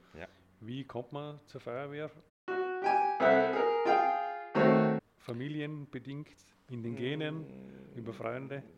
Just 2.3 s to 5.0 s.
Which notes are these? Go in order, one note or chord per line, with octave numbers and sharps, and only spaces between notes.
F#4
G4 G5 G#5
C2 C4 A4 E5 F#5
G#4 A#4
F4 G#4 G5
D#3 A3 C4 F#4 C#5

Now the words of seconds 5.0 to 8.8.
Familienbedingt, in den Genen, über Freunde?